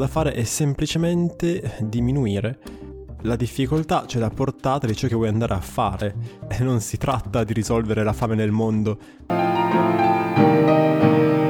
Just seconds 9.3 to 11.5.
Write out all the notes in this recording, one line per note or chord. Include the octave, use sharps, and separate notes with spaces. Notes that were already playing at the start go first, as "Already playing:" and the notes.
Already playing: A2 F3 C4 D#5 F5
G5
A#5
A2 F3 C4 A#5
G5
A5
C3 D#3 G3 A#3 G5
D#5
C3 D#3 G3 A#3